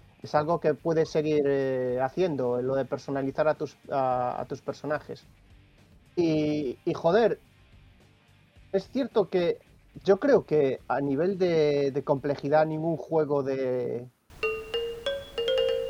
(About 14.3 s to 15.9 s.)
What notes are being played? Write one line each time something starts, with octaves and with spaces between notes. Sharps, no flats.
A4
A#4
C#5
A#4
C5
A#4
A#4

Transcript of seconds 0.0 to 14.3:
Es algo que puedes seguir eh, haciendo, lo de personalizar a tus, a, tus personajes. Y, y joder, es cierto que yo creo que a nivel de, de complejidad ningún juego de,